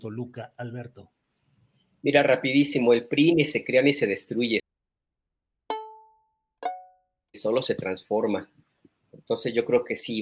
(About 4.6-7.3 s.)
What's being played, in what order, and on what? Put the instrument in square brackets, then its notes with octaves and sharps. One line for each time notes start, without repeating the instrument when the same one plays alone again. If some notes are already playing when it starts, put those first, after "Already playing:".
[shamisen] A4
C#5 F#5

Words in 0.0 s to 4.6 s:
Toluca, Alberto? Mira, rapidísimo, el PRI ni se crea ni se destruye,